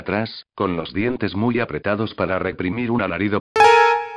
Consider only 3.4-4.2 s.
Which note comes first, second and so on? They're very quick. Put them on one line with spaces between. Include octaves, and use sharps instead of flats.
A4 G#5 A#4